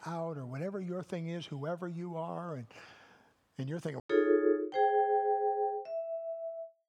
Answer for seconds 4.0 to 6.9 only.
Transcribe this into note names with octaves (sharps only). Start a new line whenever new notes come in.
D#4 F4 G#4 A4 C#5
G#4 C5 G5
E5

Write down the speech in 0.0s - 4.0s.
out, or whatever your thing is, whoever you are, and, and you're thinking,